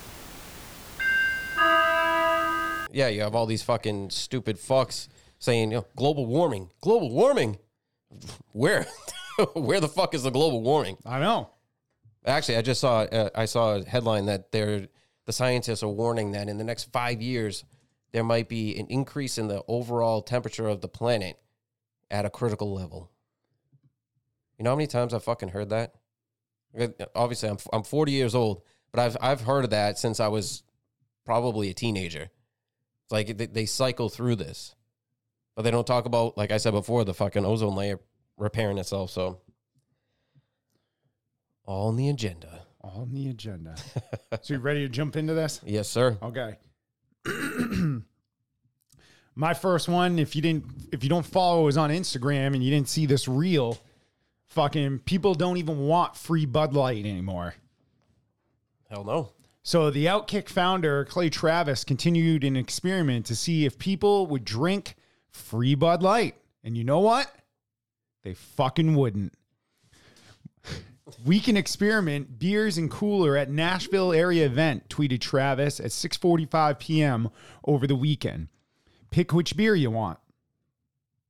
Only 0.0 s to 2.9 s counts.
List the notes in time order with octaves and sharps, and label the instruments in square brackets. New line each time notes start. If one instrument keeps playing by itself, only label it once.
[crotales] G6 C7 F7
[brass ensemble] E4 [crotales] D#6 G#6 F7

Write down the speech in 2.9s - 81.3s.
yeah, you have all these fucking stupid fucks saying, you know, global warming, global warming. Where, where the fuck is the global warming? I know. Actually, I just saw, uh, I saw a headline that they're, the scientists are warning that in the next five years, there might be an increase in the overall temperature of the planet at a critical level. You know how many times I've fucking heard that? Obviously, I'm I'm 40 years old, but I've I've heard of that since I was probably a teenager. It's like they, they cycle through this, but they don't talk about, like I said before, the fucking ozone layer repairing itself. So, all on the agenda. All on the agenda. so you ready to jump into this? Yes, sir. Okay. My first one, if you didn't if you don't follow us on Instagram and you didn't see this reel, fucking people don't even want free Bud Light anymore. Hell no. So the Outkick founder, Clay Travis, continued an experiment to see if people would drink free Bud Light. And you know what? They fucking wouldn't. We can experiment beers and cooler at Nashville area event, tweeted Travis at 6:45 p.m. over the weekend. Pick which beer you want.